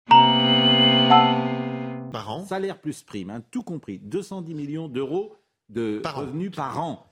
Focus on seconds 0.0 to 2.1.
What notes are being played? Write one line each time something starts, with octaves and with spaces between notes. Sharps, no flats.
C3 A#3 B3 A#5 F#7
F#5 A5 E6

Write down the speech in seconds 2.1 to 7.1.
Par an Salaire plus prime, hein, tout compris. 210 millions d'euros de revenus par an.